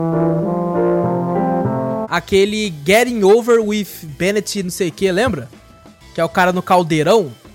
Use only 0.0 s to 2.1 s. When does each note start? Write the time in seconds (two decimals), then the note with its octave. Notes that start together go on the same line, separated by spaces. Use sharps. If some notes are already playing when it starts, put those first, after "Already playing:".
Already playing: E3
0.12 D4 F4 A#4
0.42 F3 G3
0.74 D4 F4 A#4
1.03 C3
1.35 G3 C4 G4
1.65 C3 A3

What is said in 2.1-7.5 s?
Aquele Getting Over with Bennett, não sei o que, lembra? Que é o cara no caldeirão.